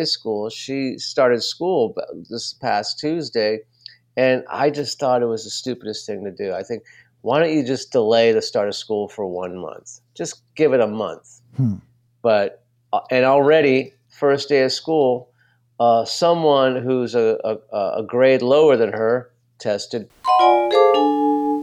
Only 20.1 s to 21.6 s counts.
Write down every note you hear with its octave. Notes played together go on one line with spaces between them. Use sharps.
D#5 F#5 B5 C6
F4 D5 G#5
G#4 A4 C5 F5 A5 D6
D4 A4 G#5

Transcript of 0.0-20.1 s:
school she started school this past Tuesday, and I just thought it was the stupidest thing to do. I think why don't you just delay the start of school for one month? Just give it a month. Hmm. But uh, and already first day of school, uh, someone who's a, a, a grade lower than her tested